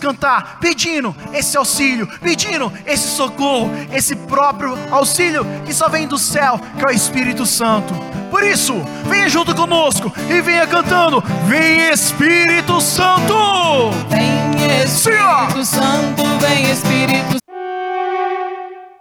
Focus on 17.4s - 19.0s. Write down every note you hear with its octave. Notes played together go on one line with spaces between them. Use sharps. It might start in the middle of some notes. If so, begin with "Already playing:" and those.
F#4 G4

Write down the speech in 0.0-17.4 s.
cantar, pedindo esse auxílio, pedindo esse socorro, esse próprio auxílio que só vem do céu, que é o Espírito Santo. Por isso, venha junto conosco e venha cantando: Vem Espírito Santo! Vem Espírito Sim, Santo, vem Espírito